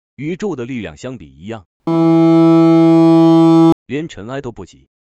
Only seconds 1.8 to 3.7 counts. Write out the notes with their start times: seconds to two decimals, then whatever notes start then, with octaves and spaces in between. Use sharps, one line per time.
1.88 E3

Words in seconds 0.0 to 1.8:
宇宙的力量相比一样。